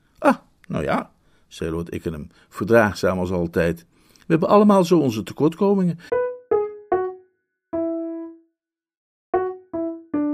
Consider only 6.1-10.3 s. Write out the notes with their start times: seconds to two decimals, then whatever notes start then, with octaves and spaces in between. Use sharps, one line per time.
6.12 B4
6.51 G#4
6.92 F#4
7.73 E4
9.34 F#4
9.73 E4
10.14 D4